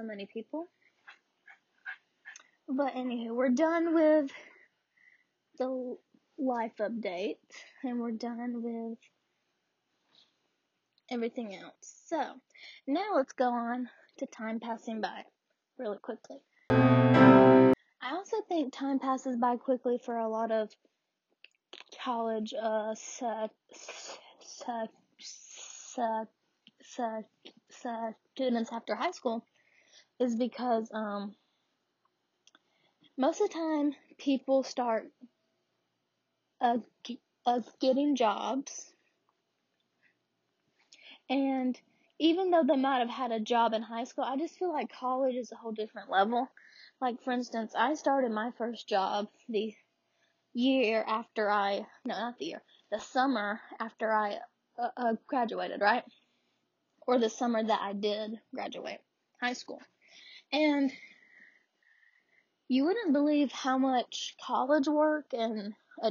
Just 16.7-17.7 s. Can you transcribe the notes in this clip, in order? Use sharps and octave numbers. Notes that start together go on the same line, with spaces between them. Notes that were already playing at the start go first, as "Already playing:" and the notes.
Already playing: B2 A3 C4
C3 G3 C4 E4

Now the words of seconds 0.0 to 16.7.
many people. But anyway, we're done with the life update and we're done with everything else. So now let's go on to time passing by really quickly.